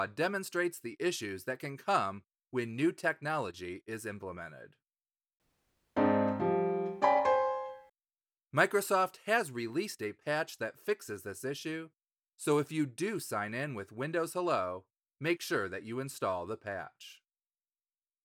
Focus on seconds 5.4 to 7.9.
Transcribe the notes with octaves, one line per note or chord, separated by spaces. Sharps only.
G#2 C4 D4 D#4
F3 G3
C#4 D5 G5 G#5 A#5 B5
C5 G#5 C6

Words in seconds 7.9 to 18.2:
Microsoft has released a patch that fixes this issue, so if you do sign in with Windows Hello, make sure that you install the patch.